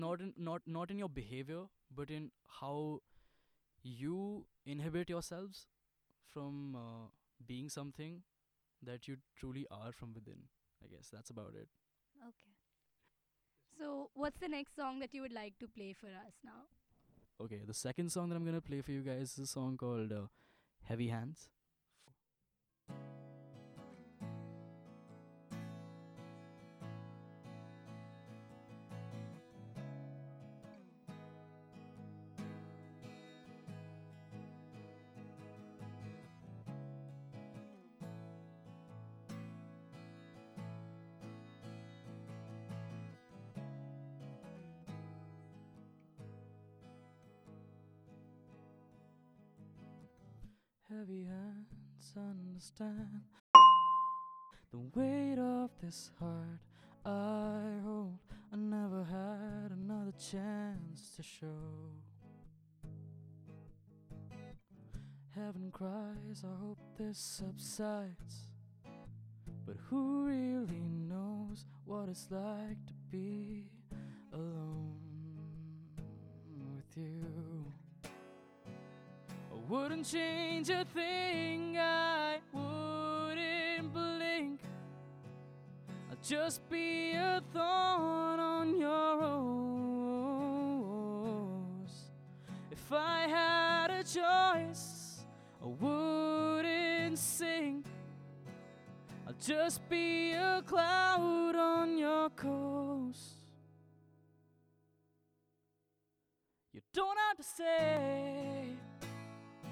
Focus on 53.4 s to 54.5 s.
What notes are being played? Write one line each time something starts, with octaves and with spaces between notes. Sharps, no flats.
C6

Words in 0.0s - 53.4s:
not in not not in your behavior but in how you inhibit yourselves from uh, being something that you truly are from within i guess that's about it Okay. So what's the next song that you would like to play for us now? okay the second song that i'm gonna play for you guys is a song called uh, heavy hands understand